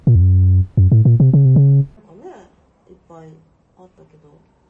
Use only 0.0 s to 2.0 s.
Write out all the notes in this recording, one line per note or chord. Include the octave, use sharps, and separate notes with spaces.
A#2
F2
F#2
F#2
A2
A#2
C3
C#3
C3
C#3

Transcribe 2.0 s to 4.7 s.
とかねいっぱいあったけど